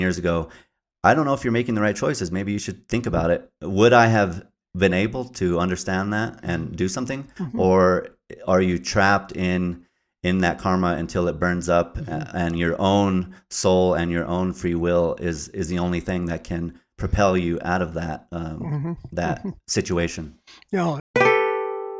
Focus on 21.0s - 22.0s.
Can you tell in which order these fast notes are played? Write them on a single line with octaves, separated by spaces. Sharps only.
B4 G4 A4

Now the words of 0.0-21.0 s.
years ago i don't know if you're making the right choices maybe you should think about it would i have been able to understand that and do something mm-hmm. or are you trapped in in that karma until it burns up mm-hmm. and your own soul and your own free will is is the only thing that can propel you out of that um, mm-hmm. that mm-hmm. situation yeah